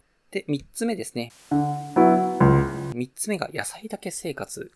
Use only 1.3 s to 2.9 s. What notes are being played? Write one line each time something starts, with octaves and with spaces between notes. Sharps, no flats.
D3
F#3 B3 E4
C#2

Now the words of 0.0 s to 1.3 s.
で、三つ目ですね。